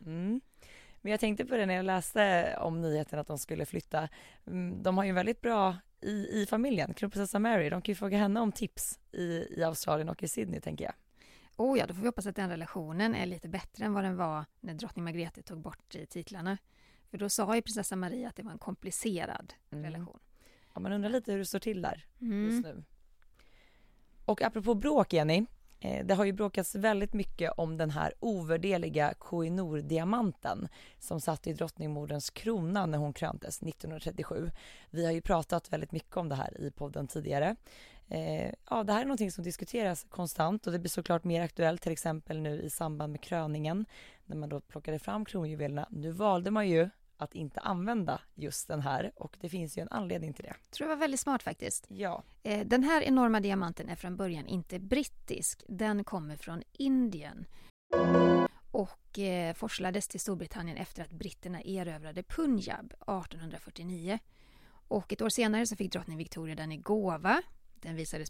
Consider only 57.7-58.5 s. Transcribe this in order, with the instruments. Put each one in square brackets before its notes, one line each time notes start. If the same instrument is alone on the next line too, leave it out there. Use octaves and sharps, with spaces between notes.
[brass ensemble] F3 G#3 C4 F4 [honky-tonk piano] B4 C#5
[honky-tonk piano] B4 C#5